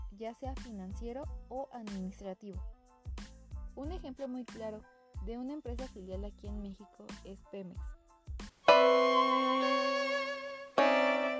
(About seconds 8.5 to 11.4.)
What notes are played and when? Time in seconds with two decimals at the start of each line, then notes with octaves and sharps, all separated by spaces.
8.68 C4 B4 D5 E5 C6 C#6
9.61 C#5
10.78 C4 C#4 D#4 D5 E5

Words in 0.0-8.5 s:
ya sea financiero o administrativo. Un ejemplo muy claro de una empresa filial aquí en México es Pemex,